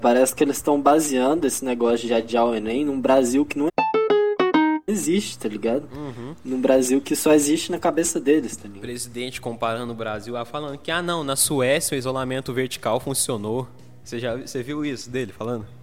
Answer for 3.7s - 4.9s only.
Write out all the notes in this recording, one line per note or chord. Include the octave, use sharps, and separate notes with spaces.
A5
A4
G#4
F#4
D#4